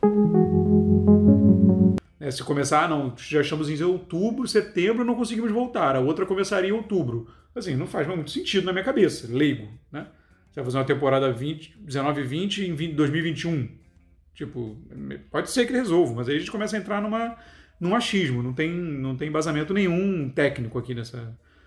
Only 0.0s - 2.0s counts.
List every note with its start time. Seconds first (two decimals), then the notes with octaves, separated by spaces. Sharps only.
0.03 G#3 G#4
0.25 E3
0.34 F#4
0.45 F#2
0.66 G#3
0.87 F#2
1.08 G#3
1.28 G#2 C#4
1.49 F#3
1.69 F#3